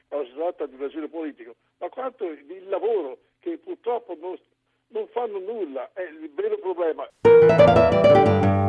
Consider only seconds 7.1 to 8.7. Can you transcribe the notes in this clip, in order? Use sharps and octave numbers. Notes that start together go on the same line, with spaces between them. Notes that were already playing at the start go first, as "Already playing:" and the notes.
E3 A#4
E3
E5
E2 D5
F5
E3 E5
G3 D5
D5
D3
G4
G2 G4
G2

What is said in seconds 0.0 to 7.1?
quando si tratta di un asilo politico, ma quanto il lavoro, che purtroppo non, non fanno nulla. È il vero problema,